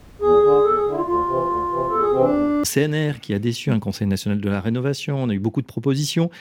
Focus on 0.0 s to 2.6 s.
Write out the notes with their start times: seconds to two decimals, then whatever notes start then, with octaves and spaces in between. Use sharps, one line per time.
0.22 E2 G#4
0.43 D3 G#4
0.64 E2 A4
0.74 G#4
0.86 D3
0.91 E4
0.95 F4
1.06 D2 F4
1.27 C3 E3
1.48 D2
1.70 C3 E3
1.90 E2 A4
2.00 G#4
2.11 C3 E3 C4
2.21 D4
2.33 E2